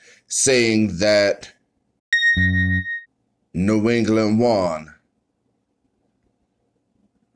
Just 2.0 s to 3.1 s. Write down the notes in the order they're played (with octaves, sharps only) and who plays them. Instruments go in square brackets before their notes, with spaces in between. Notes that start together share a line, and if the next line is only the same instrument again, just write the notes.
[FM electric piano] A#6
[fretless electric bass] F#2